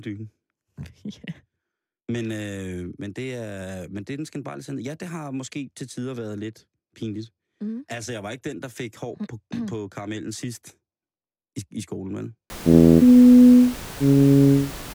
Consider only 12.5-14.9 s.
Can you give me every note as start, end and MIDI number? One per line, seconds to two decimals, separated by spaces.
12.66 13.01 40
13.01 13.65 59
14.00 14.63 49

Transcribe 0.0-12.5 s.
dyne. ja. Men, øh, men, det er, men det er den skandale sandhed. Ja, det har måske til tider været lidt pinligt. Mm. Altså, jeg var ikke den, der fik hår på, på karamellen sidst i, i skolen, vel?